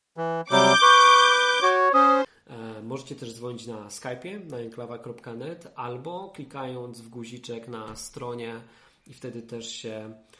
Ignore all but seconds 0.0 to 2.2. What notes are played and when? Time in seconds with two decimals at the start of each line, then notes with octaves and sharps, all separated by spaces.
0.17 E3
0.51 C3 F#3 G3 D6 G6
0.82 B4 C#6
1.63 F#4 C#5
1.94 C#4 C5 D#6